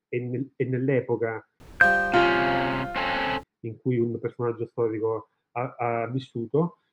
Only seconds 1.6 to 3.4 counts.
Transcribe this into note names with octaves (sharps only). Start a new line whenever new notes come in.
F3 G3 G6
C3 C#4 F4
C4 C#4 A4